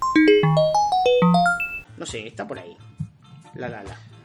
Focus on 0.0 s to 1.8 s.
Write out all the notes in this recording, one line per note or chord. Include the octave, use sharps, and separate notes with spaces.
C6
D#4
G#4
D#3
D#5
G#5
F#5
B4
F3
F5
F6
E7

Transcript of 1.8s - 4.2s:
No sé, está por ahí. La la la.